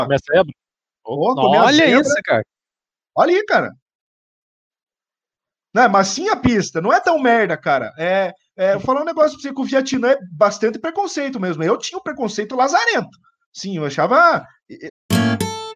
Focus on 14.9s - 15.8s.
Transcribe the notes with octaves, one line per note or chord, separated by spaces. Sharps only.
A2 A#3 C#4
A4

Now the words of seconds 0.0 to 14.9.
Comer a zebra? Oh, olha zebra. isso, cara. Olha aí, cara. Não, mas sim a pista. Não é tão merda, cara. É, é, eu falar um negócio pra você que o Vietnã é bastante preconceito mesmo. Eu tinha um preconceito lazarento. Sim, eu achava.